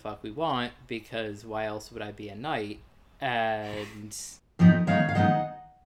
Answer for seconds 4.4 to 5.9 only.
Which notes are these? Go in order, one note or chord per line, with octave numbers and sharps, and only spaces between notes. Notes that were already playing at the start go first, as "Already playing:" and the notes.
F2 F3 B3 D#4
D#3 G#3 B3 D#4 C#5 F5
F5
D#3 G#3 B3 D#4 D#5 F#5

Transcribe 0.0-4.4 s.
fuck we want because why else would I be a knight? And